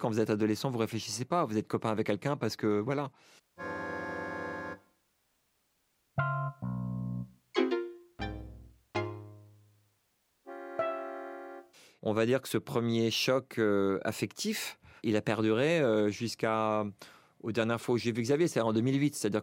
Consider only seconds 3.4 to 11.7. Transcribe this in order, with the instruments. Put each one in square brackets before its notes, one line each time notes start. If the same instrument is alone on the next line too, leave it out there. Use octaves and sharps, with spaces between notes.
[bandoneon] E2 G2 F3 F4 C#5
[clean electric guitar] C#3 E5 F5 C6
B1
[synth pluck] C4 E4 F#4 G#4 C6 C#7
F4 A#4
B1 G#2 G5 A6
G#2 G#3 F4 G#5 F6 C7
[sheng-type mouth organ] C#4 F4 G4
[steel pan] E5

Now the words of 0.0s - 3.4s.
quand vous êtes adolescent, vous réfléchissez pas, vous êtes copain avec quelqu'un parce que voilà.